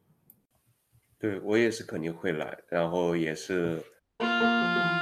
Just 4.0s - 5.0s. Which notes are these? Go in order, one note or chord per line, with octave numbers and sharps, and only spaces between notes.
A#3 F4
A#3
F3
F3
E3